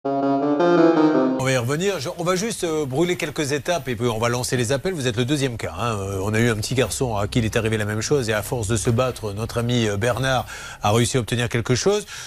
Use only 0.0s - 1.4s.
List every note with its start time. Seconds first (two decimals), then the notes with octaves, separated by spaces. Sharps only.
0.04 C#3
0.22 C#3
0.41 D3
0.59 F3
0.77 E3
0.96 D#3
1.14 C3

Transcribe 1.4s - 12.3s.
on va y revenir. Je- on va juste euh, brûler quelques étapes et puis on va lancer les appels. Vous êtes le deuxième cas. hein. Euh, On a eu un petit garçon à qui il est arrivé la même chose et à force de se battre, notre ami euh, Bernard a réussi à obtenir quelque chose.